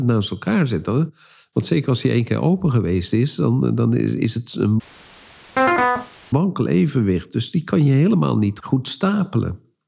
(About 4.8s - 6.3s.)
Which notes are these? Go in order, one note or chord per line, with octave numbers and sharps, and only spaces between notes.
C4
F4
B3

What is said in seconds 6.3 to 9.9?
wankel evenwicht. Dus die kan je helemaal niet goed stapelen.